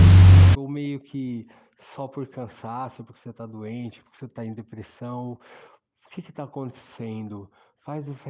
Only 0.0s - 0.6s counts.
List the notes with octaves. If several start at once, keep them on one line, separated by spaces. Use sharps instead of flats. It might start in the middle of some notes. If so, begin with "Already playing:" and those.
Already playing: F#1 F#2 E3 B3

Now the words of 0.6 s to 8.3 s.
ou meio que só por cansaço, porque você está doente, porque você está em depressão? O que está acontecendo? Faz essa